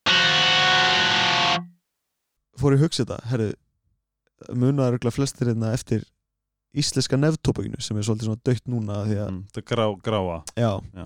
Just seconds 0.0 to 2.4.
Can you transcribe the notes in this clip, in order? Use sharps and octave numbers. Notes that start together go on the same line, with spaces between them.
F3 F#4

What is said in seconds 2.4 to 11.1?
fór ég að hugsa þetta. Herru, munaður örugglega flestir hérna eftir íslenska neftópakinu sem er svolítið svona dögt núna því að, mm. Það grá, gráa. Já, Já.